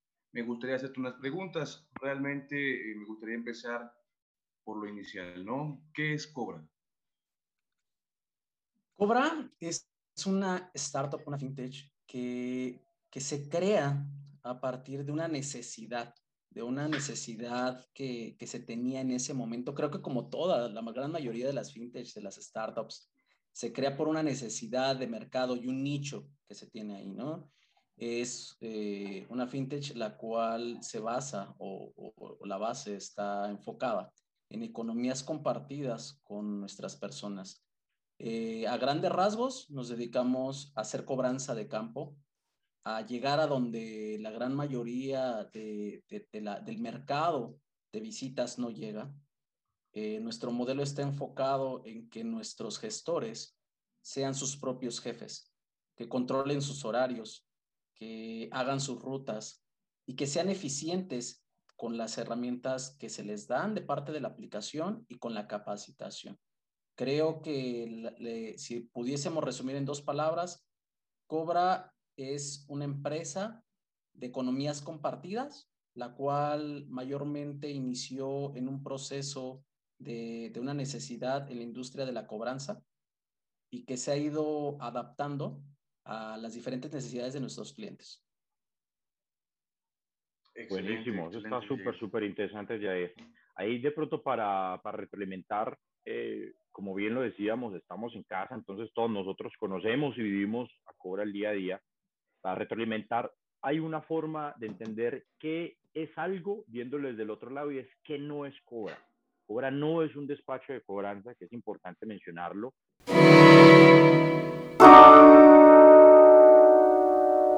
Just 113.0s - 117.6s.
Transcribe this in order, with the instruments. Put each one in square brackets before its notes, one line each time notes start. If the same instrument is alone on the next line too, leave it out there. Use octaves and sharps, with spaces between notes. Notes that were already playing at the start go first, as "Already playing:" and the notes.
[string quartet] D3 D#3 F#3 B3 E4
[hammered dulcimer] D4 D#4 F#4 A4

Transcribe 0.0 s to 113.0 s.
Me gustaría hacerte unas preguntas. Realmente eh, me gustaría empezar por lo inicial, ¿no? ¿Qué es Cobra? Cobra es una startup, una fintech que que se crea a partir de una necesidad, de una necesidad que, que, se tenía en ese momento. Creo que como toda, la gran mayoría de las fintechs, de las startups, se crea por una necesidad de mercado y un nicho que se tiene ahí, ¿no? Es eh, una fintech la cual se basa o, o, la base está enfocada en economías compartidas con nuestras personas. Eh, a grandes rasgos nos dedicamos a hacer cobranza de campo, a llegar a donde la gran mayoría de, del mercado de visitas no llega. Eh, nuestro modelo está enfocado en que nuestros gestores sean sus propios jefes, que controlen sus horarios, que hagan sus rutas y que sean eficientes con las herramientas que se les dan de parte de la aplicación y con la capacitación. Creo que si pudiésemos resumir en dos palabras, Cobra es una empresa de economías compartidas, la cual mayormente inició en un proceso de, una necesidad en la industria de la cobranza y que se ha ido adaptando a las diferentes necesidades de nuestros clientes. Buenísimo, eso está súper, súper interesante, Jair. Ahí de pronto para, para retroalimentar, eh, como bien lo decíamos, estamos en casa, entonces todos nosotros conocemos y vivimos a Cobra el día a día para retroalimentar, hay una forma de entender qué es algo viéndolo desde el otro lado y es que no es Cobra. Cobra no es un despacho de cobranza, que es importante mencionarlo.